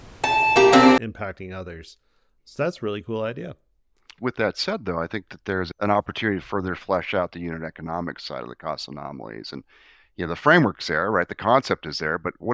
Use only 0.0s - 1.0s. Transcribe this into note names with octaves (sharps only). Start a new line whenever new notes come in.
A5
A#3 G4
A#3 C4 D4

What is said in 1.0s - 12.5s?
impacting others. So that's really cool idea. With that said, though, I think that there's an opportunity to further flesh out the unit economics side of the cost anomalies. And you know the framework's there right the concept is there but what